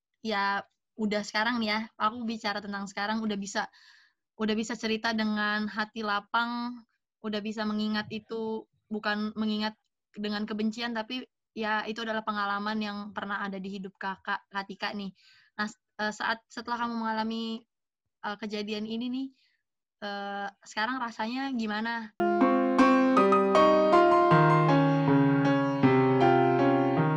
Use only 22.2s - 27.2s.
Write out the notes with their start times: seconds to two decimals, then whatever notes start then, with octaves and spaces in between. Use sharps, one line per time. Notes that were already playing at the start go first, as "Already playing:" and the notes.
Already playing: G#3 F4
22.41 C4 C#6
22.79 C4 C#6
23.17 G3 D#6
23.32 D#6
23.55 D#4 C#6
23.92 F4 C6
24.11 C6
24.31 D#3 C6
24.50 C6
24.68 C#4 G#5
25.07 C#3
25.45 C#4
25.83 C3
26.21 F4 G5
26.59 C#4
26.97 D#3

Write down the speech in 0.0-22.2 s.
ya udah sekarang nih ya. Aku bicara tentang sekarang udah bisa udah bisa cerita dengan hati lapang, udah bisa mengingat itu bukan mengingat dengan kebencian tapi ya itu adalah pengalaman yang pernah ada di hidup kakak Katika nih. Nah eh, saat setelah kamu mengalami uh, kejadian ini nih, uh, sekarang rasanya gimana?